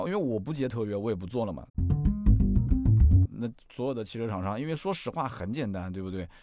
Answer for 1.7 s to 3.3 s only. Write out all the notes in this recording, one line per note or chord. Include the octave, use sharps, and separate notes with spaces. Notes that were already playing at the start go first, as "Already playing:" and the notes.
F2
D3
G#3
G#1
G1
A#2
C4
A2
D2
F#2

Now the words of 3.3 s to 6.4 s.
那所有的汽车厂商，因为说实话很简单，对不对？